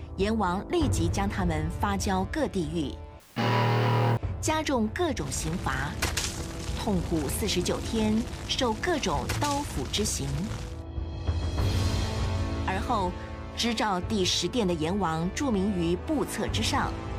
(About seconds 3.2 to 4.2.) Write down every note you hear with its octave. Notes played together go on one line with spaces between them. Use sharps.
A#2 G3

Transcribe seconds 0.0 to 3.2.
阎王立即将他们发交各地狱，